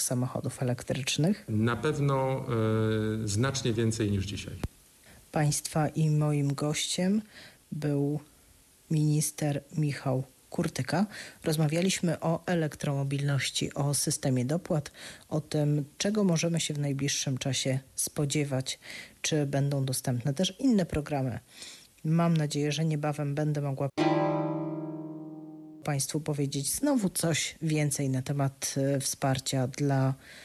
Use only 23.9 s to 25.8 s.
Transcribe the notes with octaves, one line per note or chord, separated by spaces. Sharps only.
D#3 F3 G3 E4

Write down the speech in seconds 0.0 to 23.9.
samochodów elektrycznych? Na pewno y, znacznie więcej niż dzisiaj. Państwa i moim gościem był minister Michał Kurtyka. Rozmawialiśmy o elektromobilności, o systemie dopłat, o tym, czego możemy się w najbliższym czasie spodziewać, czy będą dostępne też inne programy Mam nadzieję, że niebawem będę mogła